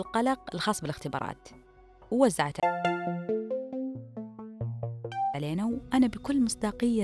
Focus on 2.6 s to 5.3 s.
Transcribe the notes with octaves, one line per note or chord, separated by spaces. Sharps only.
F3 F5 A5
F3 F5 A5
F3
A3
C4
C4
A#2
A3
A3
A#2
A#2
A#2
G5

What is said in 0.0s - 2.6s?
القلق الخاص بالاختبارات. ووزعت